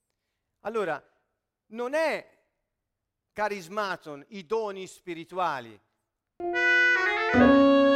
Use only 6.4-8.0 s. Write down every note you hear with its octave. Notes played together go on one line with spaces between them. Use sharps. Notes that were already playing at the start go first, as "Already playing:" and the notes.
Already playing: F4
B4
F#4
G#4
A4
B3 B4
C#4 C#5